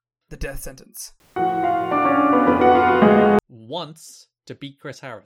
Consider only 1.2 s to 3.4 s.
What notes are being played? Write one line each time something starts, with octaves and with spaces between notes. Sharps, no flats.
A2 F3 F#4 F#5
F4 F5
D4 D5
C#4 C#5
B3 B4
F2 F3 B3 B4
F#4 F#5
F4 F5
F#4
G#3 G#4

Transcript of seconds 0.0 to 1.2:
the death sentence?